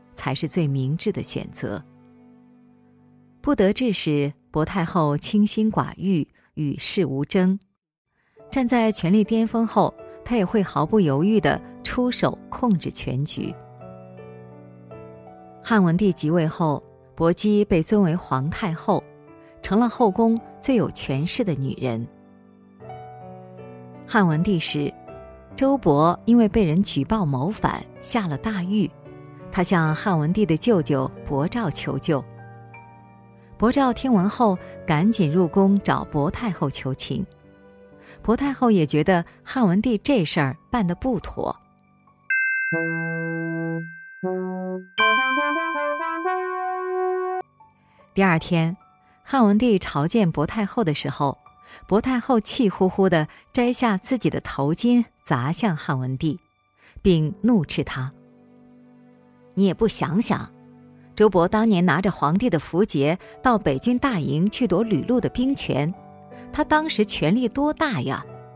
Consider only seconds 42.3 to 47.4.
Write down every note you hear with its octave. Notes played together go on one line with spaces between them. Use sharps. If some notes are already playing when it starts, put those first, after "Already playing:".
Already playing: G6 C7 E7
E3
F#3
A3 C6 G6 D7 G7
C4
D4
E4
D4
E4
F#4